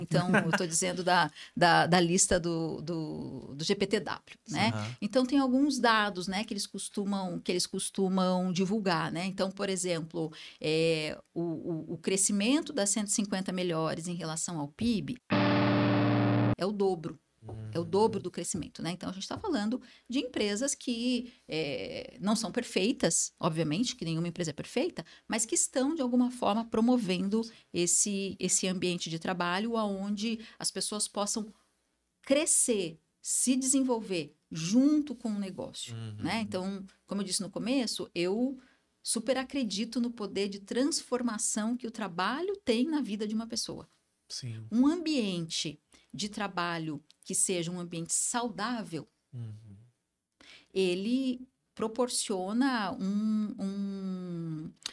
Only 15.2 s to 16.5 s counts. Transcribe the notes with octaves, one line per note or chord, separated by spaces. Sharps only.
A#2 G3 D4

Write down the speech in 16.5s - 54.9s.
é o dobro. É o dobro do crescimento, né? Então a gente está falando de empresas que é, não são perfeitas, obviamente, que nenhuma empresa é perfeita, mas que estão de alguma forma promovendo esse, esse ambiente de trabalho onde as pessoas possam crescer, se desenvolver junto com o negócio, Uhum. né? Então, como eu disse no começo, eu super acredito no poder de transformação que o trabalho tem na vida de uma pessoa. Sim. Um ambiente de trabalho que seja um ambiente saudável, Uhum. ele proporciona um, um,